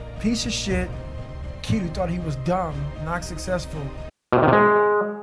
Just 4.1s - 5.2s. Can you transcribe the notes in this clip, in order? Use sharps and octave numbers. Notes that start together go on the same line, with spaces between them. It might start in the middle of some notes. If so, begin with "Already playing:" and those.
B2
C3
D#3
C3
G#3